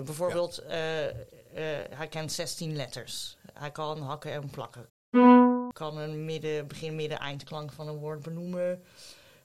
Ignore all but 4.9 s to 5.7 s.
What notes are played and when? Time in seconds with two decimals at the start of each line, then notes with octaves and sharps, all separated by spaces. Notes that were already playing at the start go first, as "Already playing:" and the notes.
5.14 B3